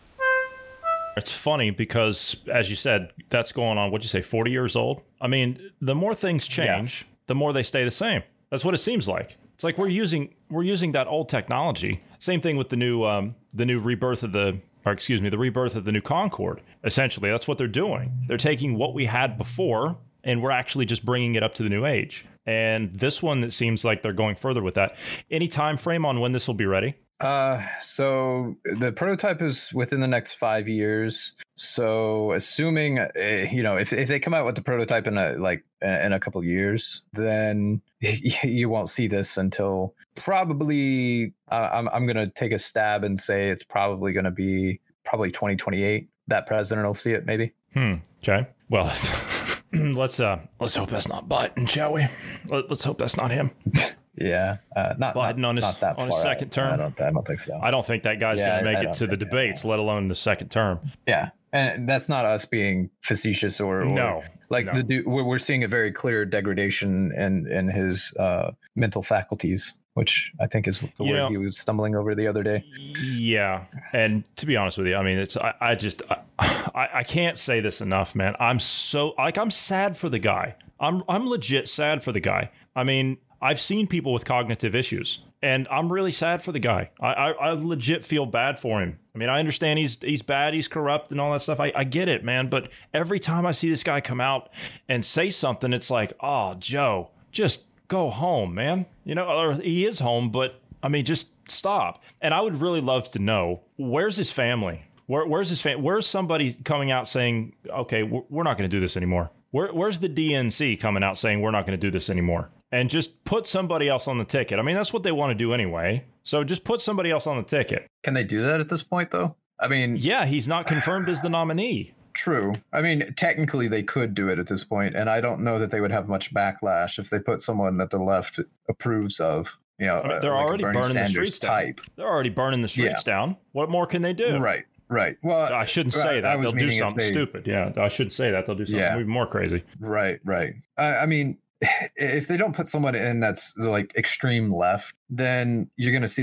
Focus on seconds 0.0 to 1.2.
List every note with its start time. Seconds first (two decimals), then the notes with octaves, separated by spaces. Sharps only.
0.20 C5
0.84 E5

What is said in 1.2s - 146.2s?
It's funny because, as you said, that's going on, what'd you say, 40 years old? I mean, the more things change, yeah. the more they stay the same. That's what it seems like. It's like we're using we're using that old technology. Same thing with the new um, the new rebirth of the or excuse me, the rebirth of the new Concorde. Essentially, that's what they're doing. They're taking what we had before and we're actually just bringing it up to the new age. And this one, it seems like they're going further with that. Any time frame on when this will be ready? Uh, so the prototype is within the next five years. So assuming, uh, you know, if, if they come out with the prototype in a like in a couple years, then you won't see this until probably. Uh, I'm I'm gonna take a stab and say it's probably gonna be probably 2028. That president will see it, maybe. Hmm. Okay. Well. let's uh let's hope that's not Biden, shall we? Let, us hope that's not him. yeah, uh, not Biden not, on his on his second term. I don't, I don't think so. I don't think that guy's yeah, going to make it to the debates, let alone the second term. Yeah, and that's not us being facetious or, or no, like no. the dude. We're, we're seeing a very clear degradation in in his uh, mental faculties which I think is the you word know, he was stumbling over the other day. Yeah, and to be honest with you, I mean, it's I, I just I, I can't say this enough, man. I'm so like I'm sad for the guy. I'm I'm legit sad for the guy. I mean, I've seen people with cognitive issues, and I'm really sad for the guy. I, I, I, legit feel bad for him. I mean, I understand he's he's bad, he's corrupt, and all that stuff. I, I get it, man. But every time I see this guy come out and say something, it's like, oh, Joe, just go home, man. You know, or he is home, but I mean, just stop. And I would really love to know where's his family. Where, where's his family? Where's somebody coming out saying, okay, we're not going to do this anymore? Where, where's the DNC coming out saying we're not going to do this anymore? And just put somebody else on the ticket. I mean, that's what they want to do anyway. So just put somebody else on the ticket. Can they do that at this point, though? I mean, yeah, he's not confirmed as the nominee. True. I mean, technically they could do it at this point, and I don't know that they would have much backlash if they put someone that the left approves of. You know, I mean, they're like already burning Sanders the streets type. down. They're already burning the streets yeah. down. What more can they do? Right. Right. Well, I shouldn't say that. They'll do something they, stupid. Yeah, I should say that. They'll do something yeah. even more crazy. Right. Right. I, I mean, if they don't put someone in that's like extreme left, then you're going to see